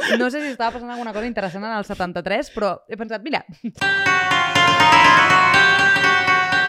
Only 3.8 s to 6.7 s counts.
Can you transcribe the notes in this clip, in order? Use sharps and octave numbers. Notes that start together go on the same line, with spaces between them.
G4
F#4
F4
F4
F4
D#4
E4
F4
F#4
F#4
G4
G4
G4
F#4
F#4
G4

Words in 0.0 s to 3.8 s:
No sé si estava passant alguna cosa interessant en el 73, però he pensat, mira,